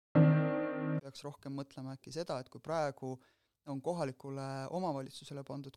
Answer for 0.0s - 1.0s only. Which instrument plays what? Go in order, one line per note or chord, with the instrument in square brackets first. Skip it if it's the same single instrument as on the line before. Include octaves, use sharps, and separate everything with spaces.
[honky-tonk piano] D#3 C4 D4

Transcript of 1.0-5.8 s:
peaks rohkem mõtlema äkki seda, et kui praegu äh, on kohalikule omavalitsusele pandud